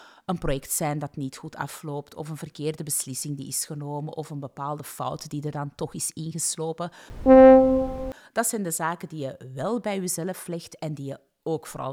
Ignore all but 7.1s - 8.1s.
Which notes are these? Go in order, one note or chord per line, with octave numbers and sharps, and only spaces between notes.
C4